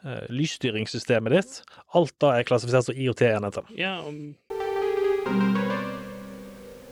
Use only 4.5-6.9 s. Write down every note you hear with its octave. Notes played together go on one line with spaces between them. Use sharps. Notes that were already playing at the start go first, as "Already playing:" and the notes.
Already playing: G4 A4 A#4
G4 A4
G4
G#4
G4
G#4
B2 G3 C4 A#4 C5
A#4 C5
B4 C#5
C5 D5